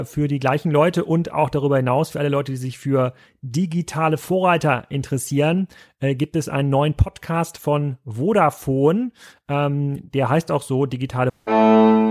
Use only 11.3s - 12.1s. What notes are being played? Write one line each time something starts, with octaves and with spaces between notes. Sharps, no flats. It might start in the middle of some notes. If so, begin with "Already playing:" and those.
A2 A3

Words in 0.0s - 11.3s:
für die gleichen Leute und auch darüber hinaus für alle Leute, die sich für digitale Vorreiter interessieren, äh, gibt es einen neuen Podcast von Vodafone. Ähm, der heißt auch so Digitale